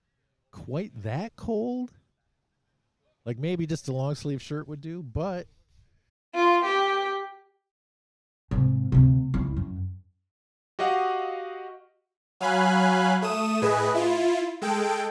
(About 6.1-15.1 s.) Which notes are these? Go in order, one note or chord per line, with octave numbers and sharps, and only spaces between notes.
F4
G4
G#2 C3
D2 C3
C#2 E4
F#2
F#4 G4 D#5 F5 F#5
F#3 F5 G#5 B5 F#6
A3 D#6 D#7 E7
A2 G#4 B4 D#5
E4 F4
G#3 A4 G5 D7